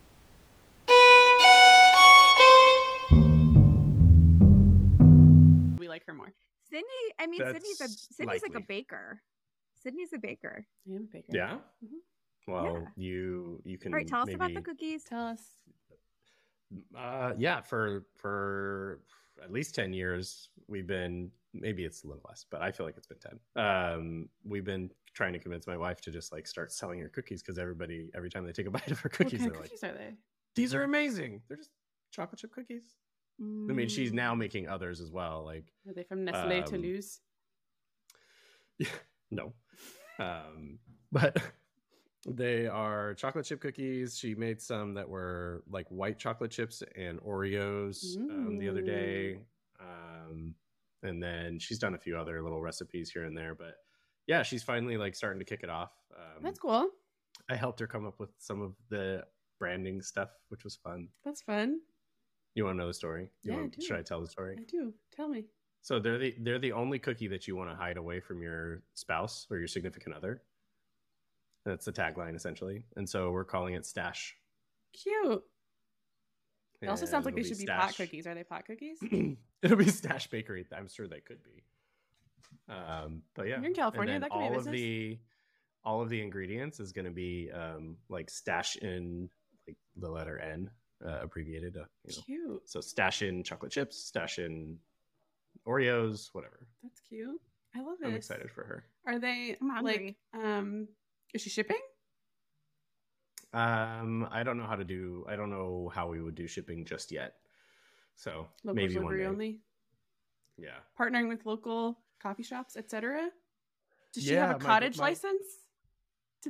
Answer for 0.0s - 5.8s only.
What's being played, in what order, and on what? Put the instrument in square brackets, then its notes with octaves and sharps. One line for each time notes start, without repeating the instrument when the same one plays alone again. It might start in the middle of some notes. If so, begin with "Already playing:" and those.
[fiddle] B4
F#5
C#6
C5
[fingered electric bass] D#2 D#3 A3 A#3
G#1 G2 D3 D4
E2
F1 G2 G3
F#2 D#3 B3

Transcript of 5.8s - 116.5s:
we like her more. Sydney, I mean, Sydney's a That's Sydney's like a baker. Sydney's a baker. I am a baker. Yeah. Mhm. Well, Yeah. you you can All right, tell us about the cookies. Tell us. Uh, yeah, for for at least ten years, we've been maybe it's a little less, but I feel like it's been ten. Um, we've been trying to convince my wife to just like start selling her cookies because everybody every time they take a bite of her cookies, What cookies, kind of they're like, cookies are they? "These are amazing! They're just chocolate chip cookies." I mean, she's Mm. now making others as well. Like, Are they from Nestle Um, Toll House? no, um, but they are chocolate chip cookies. She made some that were like white chocolate chips and Oreos um, the other day, um, and then she's done a few other little recipes here and there. But yeah, she's finally like starting to kick it off. Um, That's cool. I helped her come up with some of the branding stuff, which was fun. That's fun. You want to know the story? You Yeah, I do. should I tell the story? I do. Tell me. So they're the they're the only cookie that you want to hide away from your spouse or your significant other. That's the tagline essentially. And so we're calling it stash. Cute. It also sounds like they should be pot cookies. Are they pot cookies? it'll be stash bakery. I'm sure they could be. Um, but yeah, You're in California, And then that could be a all of the all of the ingredients is going to be um, like stash in like the letter N uh, abbreviated. Uh, you know. Cute. So stash in chocolate chips, stash in Oreos, whatever. That's cute. I love it. I'm excited for her. Are they I'm like um is she shipping? Um, I don't know how to do. I don't know how we would do shipping just yet. So Local maybe one delivery day. only. Yeah. Partnering with local coffee shops, etc. Does she Yeah, have a my- cottage my- license to